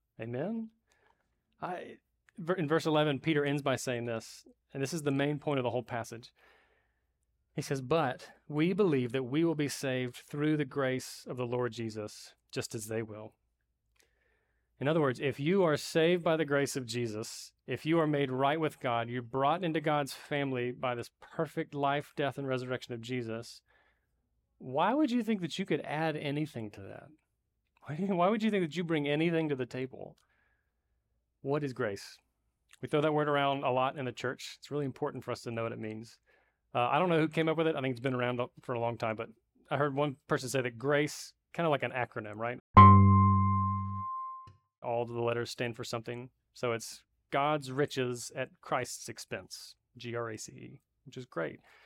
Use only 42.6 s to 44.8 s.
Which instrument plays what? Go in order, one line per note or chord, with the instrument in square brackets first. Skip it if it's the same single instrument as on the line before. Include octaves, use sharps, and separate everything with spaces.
[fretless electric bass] G2 [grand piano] C6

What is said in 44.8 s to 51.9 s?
All the letters stand for something. So it's God's riches at Christ's expense, G R A C E, which is great.